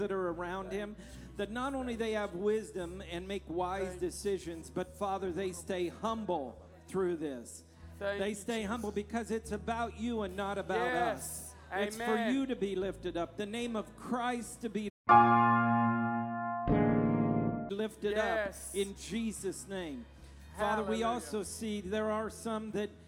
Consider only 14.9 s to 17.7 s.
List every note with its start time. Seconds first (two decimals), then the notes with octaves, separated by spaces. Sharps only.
15.09 A#2 F4 G#5 D6
16.67 A1 D3 G#3 A#3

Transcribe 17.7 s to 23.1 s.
lifted Yes. up in Jesus' name. Father, we also see there are some that